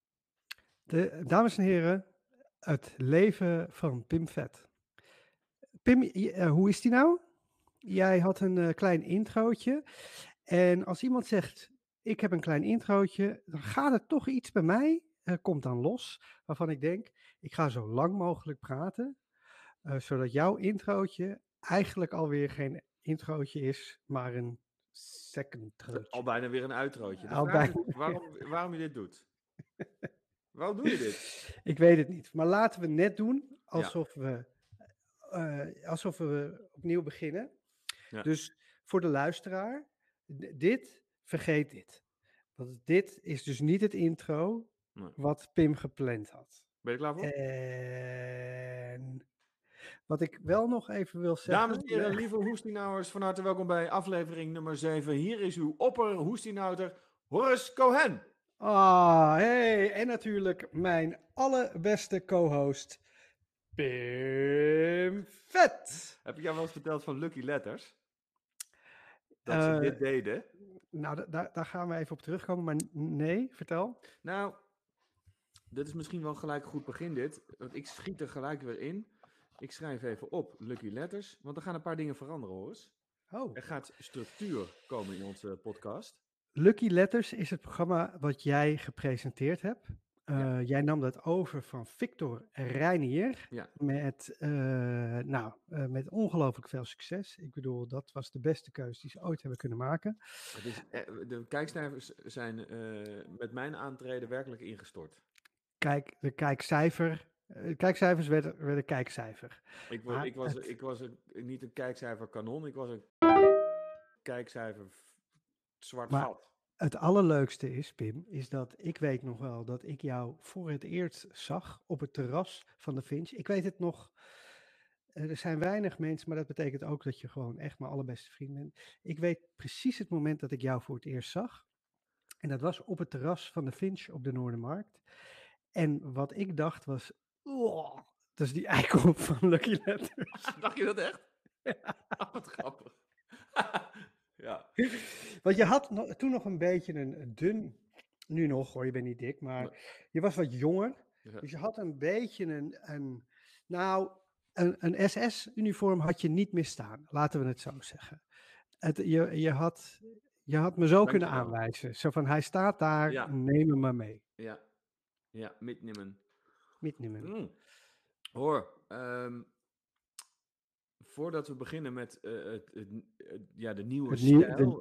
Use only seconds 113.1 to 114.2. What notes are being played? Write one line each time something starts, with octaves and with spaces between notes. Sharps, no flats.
E4
G5
G4
D#5